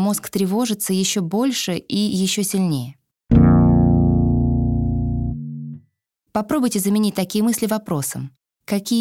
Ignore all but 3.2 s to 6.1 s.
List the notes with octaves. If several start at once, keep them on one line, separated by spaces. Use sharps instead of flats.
A#1 F2 D3 A#3